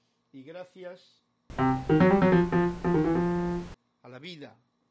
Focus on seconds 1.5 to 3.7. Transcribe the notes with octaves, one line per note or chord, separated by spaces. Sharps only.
C3
D#3
F#3
G3
F#3
F3
F3
F3
D#3
E3
F3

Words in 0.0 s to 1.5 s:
y gracias